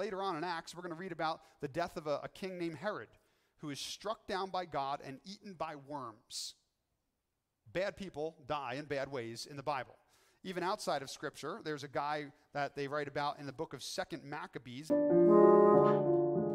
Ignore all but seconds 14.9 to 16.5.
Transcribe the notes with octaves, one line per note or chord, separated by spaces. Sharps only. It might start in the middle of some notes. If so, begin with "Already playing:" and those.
Already playing: B3 D4
F3
G#3
F#4
D3
F4
G#3